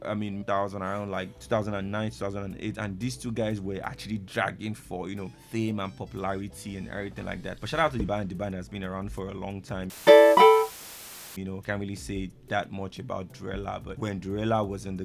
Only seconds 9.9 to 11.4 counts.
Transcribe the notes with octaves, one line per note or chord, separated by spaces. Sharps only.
E4 A4 D5
A4 G5 B5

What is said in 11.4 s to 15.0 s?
You know, can't really say that much about Durella, but when Durella was in the